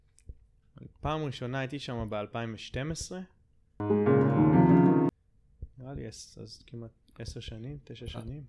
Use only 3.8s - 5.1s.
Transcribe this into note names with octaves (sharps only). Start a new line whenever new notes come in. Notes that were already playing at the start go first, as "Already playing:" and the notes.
Already playing: G#2
G#3
A#2 C#3
C#3
D#2
C3 F3
C#3 F3
D#3 F3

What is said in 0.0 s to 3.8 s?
פעם ראשונה הייתי שם ב-2012.